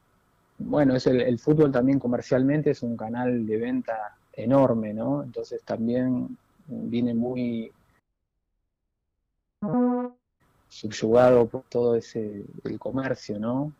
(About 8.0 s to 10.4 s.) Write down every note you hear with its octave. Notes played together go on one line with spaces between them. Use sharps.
G#3
D#3
B3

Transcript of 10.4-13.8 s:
subyugado por todo ese el comercio, ¿no?